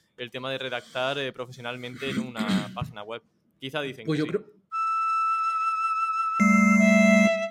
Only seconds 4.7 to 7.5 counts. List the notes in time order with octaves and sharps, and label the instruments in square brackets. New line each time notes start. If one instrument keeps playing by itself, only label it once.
[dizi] E6
[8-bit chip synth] G3 A3 C7
[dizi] E5